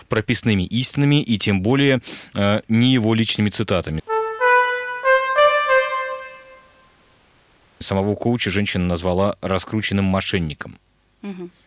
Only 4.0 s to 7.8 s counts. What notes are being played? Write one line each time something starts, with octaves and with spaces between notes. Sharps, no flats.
A4
B4
C5
D5
C5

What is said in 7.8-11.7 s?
Самого коуча женщина назвала раскрученным мошенником. Угу.